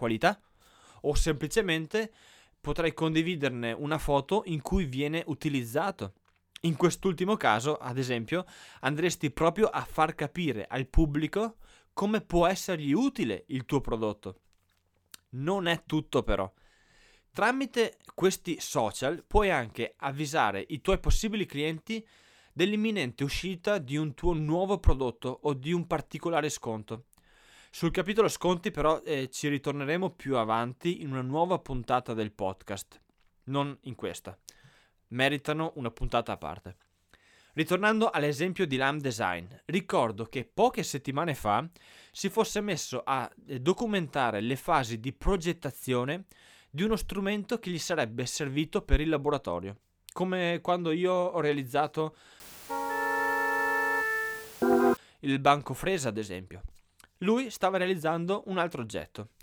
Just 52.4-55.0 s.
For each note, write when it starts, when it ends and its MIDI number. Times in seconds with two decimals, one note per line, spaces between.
52.70 54.00 61
52.70 54.00 70
52.90 54.54 69
54.62 54.93 59
54.62 54.93 65
54.62 54.93 67
54.79 54.94 71
54.79 54.94 72
54.79 54.94 87